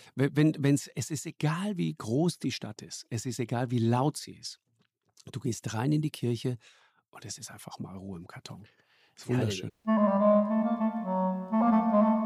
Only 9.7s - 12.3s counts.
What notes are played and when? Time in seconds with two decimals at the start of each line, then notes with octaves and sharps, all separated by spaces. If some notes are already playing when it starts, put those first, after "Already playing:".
9.87 A3
9.98 G#3
10.07 G3
10.19 G#3
10.49 A3
10.64 A#3
10.80 A3
11.00 F#3
11.52 A3
11.61 A#3
11.72 A3
11.92 G#3
12.02 A3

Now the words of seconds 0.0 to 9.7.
Wenn, wenn's, es ist egal, wie groß die Stadt ist. Es ist egal, wie laut sie ist. Du gehst rein in die Kirche und es ist einfach mal Ruhe im Karton. Das ist wunderschön.